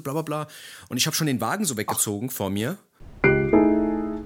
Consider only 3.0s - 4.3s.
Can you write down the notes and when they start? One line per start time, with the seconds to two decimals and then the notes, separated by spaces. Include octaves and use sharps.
3.24 C#2 G4 F#6 C7 D7
3.53 A3 D#4 E4 G#4 A4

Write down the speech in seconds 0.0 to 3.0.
bla bla bla. Und ich habe schon den Wagen so weggezogen Ach. vor mir